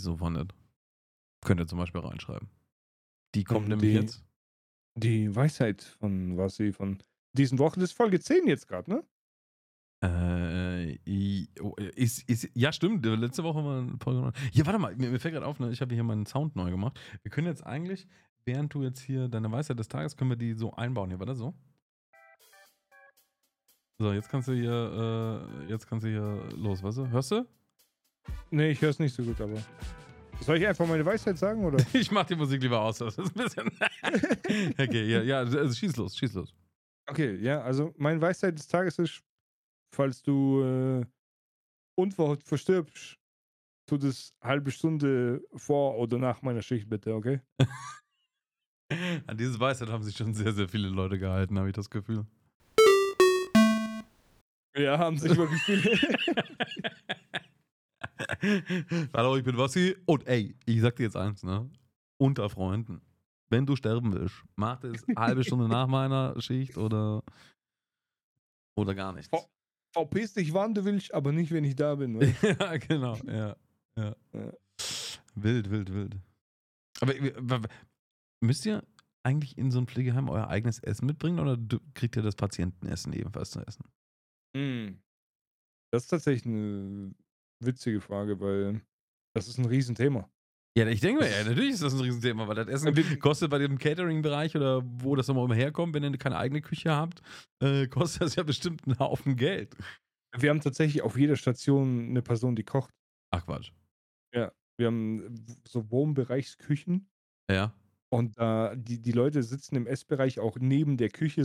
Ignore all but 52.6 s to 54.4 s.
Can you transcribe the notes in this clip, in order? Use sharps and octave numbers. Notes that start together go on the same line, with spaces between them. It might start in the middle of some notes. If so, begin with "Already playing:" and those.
A4
G4
F#4
A3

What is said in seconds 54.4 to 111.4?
Ja, haben sich wirklich viele. Hallo, ich bin Wassi. Und ey, ich sag dir jetzt eins, ne? Unter Freunden. Wenn du sterben willst, mach das eine halbe Stunde nach meiner Schicht oder, oder gar nicht. Vor- Verpiss dich, wann du willst, aber nicht, wenn ich da bin. ja, genau. Ja, ja. Ja. Wild, wild, wild. Aber müsst ihr eigentlich in so ein Pflegeheim euer eigenes Essen mitbringen oder kriegt ihr das Patientenessen ebenfalls zu essen? Mm. Das ist tatsächlich eine witzige Frage, weil das ist ein Riesenthema. Ja, ich denke mir, ja, natürlich ist das ein Riesenthema, weil das Essen kostet bei dem Catering-Bereich oder wo das nochmal herkommt, wenn ihr keine eigene Küche habt, äh, kostet das ja bestimmt einen Haufen Geld. Wir haben tatsächlich auf jeder Station eine Person, die kocht. Ach Quatsch. Wir haben so Wohnbereichsküchen Ja. und da die, die Leute sitzen im Essbereich auch neben der Küche